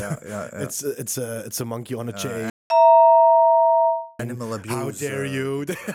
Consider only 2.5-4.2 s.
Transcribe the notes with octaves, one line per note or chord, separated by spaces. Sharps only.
E5 A#5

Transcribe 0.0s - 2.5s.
Ja, ja, ja. It's, a, it's, a, it's a monkey on a chain.